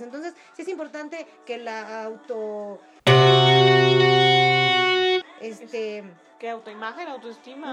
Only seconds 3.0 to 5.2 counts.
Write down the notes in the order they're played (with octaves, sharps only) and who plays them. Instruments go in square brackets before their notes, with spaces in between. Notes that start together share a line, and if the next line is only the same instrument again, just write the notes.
[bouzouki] C3 [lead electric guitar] F#4 F#5